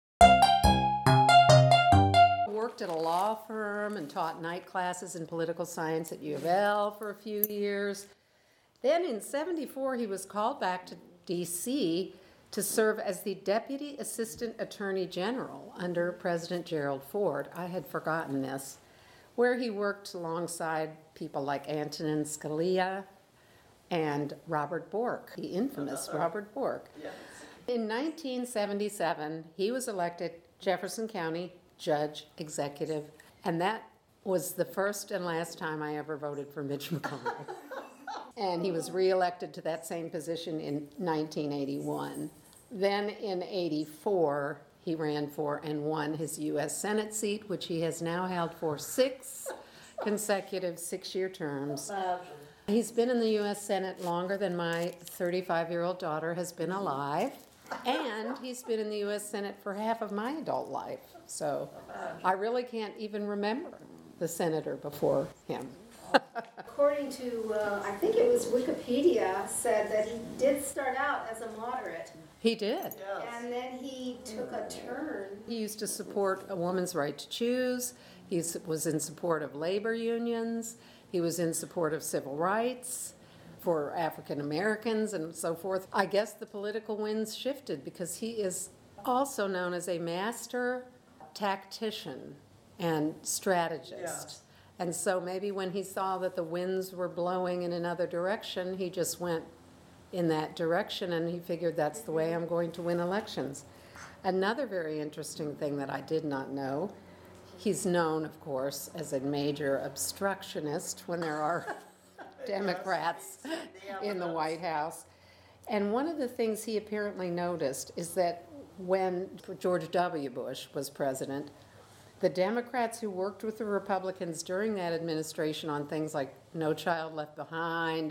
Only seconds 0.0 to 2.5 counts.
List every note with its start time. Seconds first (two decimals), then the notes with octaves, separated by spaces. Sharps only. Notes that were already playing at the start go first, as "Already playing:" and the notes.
0.21 C2 F5
0.42 G5
0.64 C2 G#5
1.06 C3 G#5
1.29 F5
1.49 C3 D#5
1.71 F5
1.92 G2 G5
2.14 F5